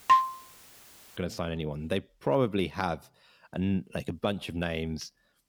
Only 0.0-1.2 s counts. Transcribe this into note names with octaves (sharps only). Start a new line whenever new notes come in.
C6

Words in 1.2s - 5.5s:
going to sign anyone. They probably have an, like a bunch of names,